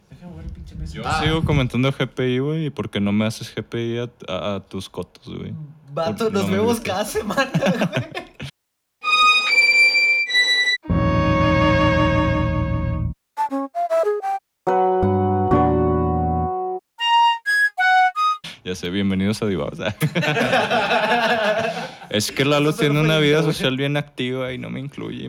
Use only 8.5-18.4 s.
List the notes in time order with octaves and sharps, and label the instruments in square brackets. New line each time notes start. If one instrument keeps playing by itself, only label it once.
[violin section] D#6
D7
B6
[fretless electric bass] D#1 A1 F2 [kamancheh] D#4 C#5
[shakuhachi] A5
C#4
F5
E5
G#4
G5
[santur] F#3 B4
[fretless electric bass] G2 [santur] F#5
[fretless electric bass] E2 A#2 D4 [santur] F#4 B4
[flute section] A#5
G#6
F#5
D#6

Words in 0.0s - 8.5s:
Déjame ver el pinche Yo Ah. sigo comentando GPI, güey, y porque no me haces GPI a, a- a tus cotos, güey. Vato, Por- nos no vemos cada semana, güey.